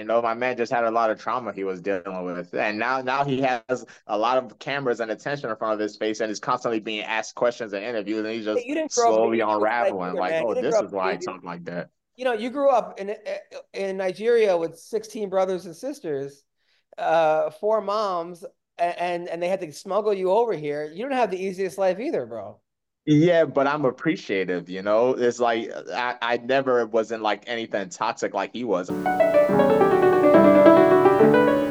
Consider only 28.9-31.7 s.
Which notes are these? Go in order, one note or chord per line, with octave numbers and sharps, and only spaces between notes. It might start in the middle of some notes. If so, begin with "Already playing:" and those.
Already playing: G2 D3 F#3 A3
F#5
E5
D5
E2 C#3 G3
C#5
A4
G4
F#4
F#4
F#4
D4
G2 D3 G3 E4
D4
D4
E4
F#4
F#4
G4
D2 D3 A3 A4
B4
C#5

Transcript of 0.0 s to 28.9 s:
You know, my man just had a lot of trauma he was dealing with, and now now he has a lot of cameras and attention in front of his face, and he's constantly being asked questions and interviews, and he's just you didn't grow up slowly in Egypt like unraveling. Like, oh, this is why I talk like that. You know, you grew up in in Nigeria with 16 brothers and sisters, uh, four moms, and and they had to smuggle you over here. You don't have the easiest life either, bro. Yeah, but I'm appreciative, you know. It's like I, I never wasn't like anything toxic like he was.